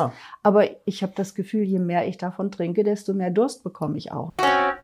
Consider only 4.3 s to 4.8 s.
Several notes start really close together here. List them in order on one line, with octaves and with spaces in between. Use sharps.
F#4 C#4 C4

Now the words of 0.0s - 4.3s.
Ja. Aber ich habe das Gefühl, je mehr ich davon trinke, desto mehr Durst bekomme ich auch.